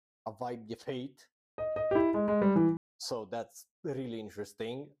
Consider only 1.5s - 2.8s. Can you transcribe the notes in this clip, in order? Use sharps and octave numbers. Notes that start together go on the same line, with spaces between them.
D#5
D#5
G4
E4
G#3
G#3
G3
E3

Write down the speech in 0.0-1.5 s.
a vibe de Fate,